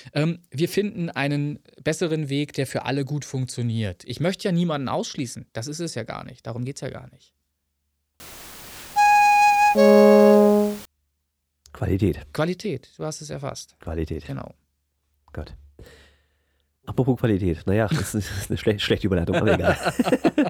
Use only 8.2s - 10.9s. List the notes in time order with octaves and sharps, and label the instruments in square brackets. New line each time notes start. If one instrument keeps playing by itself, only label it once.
[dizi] G#5
[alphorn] G#3 [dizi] C#5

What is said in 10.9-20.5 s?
Qualität. Qualität, du hast es erfasst. Qualität. Genau. Gott. Apropos Qualität. Naja, das ist eine schle schlechte Überleitung, aber egal.